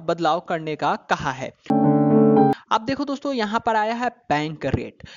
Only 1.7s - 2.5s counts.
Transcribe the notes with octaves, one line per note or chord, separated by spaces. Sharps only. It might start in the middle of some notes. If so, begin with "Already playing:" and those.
Already playing: D3 A3 C#4 G5
D3
A3 C#4
C#3 G5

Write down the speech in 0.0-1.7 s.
बदलाव करने का कहा है।